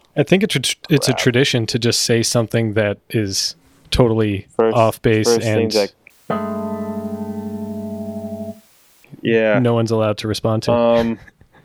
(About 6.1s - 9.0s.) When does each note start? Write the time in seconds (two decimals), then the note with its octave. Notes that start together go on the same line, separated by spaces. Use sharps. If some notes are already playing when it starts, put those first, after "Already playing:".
6.30 G2 G#3 A3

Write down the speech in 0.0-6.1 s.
I think it's a, it's a tradition to just say something that is totally first off base and that